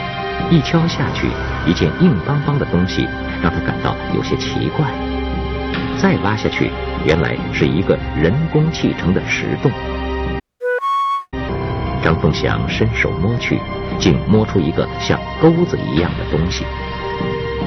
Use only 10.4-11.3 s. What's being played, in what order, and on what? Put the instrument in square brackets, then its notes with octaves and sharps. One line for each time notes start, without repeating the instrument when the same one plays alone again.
[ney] B4
C#6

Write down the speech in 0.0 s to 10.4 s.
一敲下去，一件硬邦邦的东西让他感到有些奇怪。再挖下去，原来是一个人工砌成的石洞。